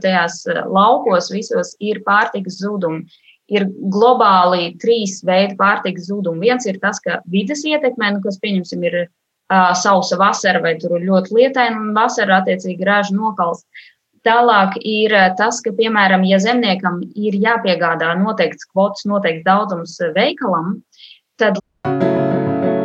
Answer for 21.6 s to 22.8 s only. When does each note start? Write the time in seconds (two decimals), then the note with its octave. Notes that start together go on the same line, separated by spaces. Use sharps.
21.85 C#3 F#4
22.00 F#3 A3 E4
22.16 C#3
22.31 F#3 A3
22.47 C#3
22.62 F#3 A3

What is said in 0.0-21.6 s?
tajās eh, laukos visos ir pārtikas zudumi. Ir globāli trīs veidi pārtikas zudumi. Viens ir tas, ka vidas ietekmē, nu, kas, pieņemsim, ir uh, sausa vasara vai tur ļoti lietaina un vasara attiecīgi raža nokals. Tālāk ir tas, ka, piemēram, ja zemniekam ir jāpiegādā noteikts kvotas, noteikts daudzums veikalam, tad,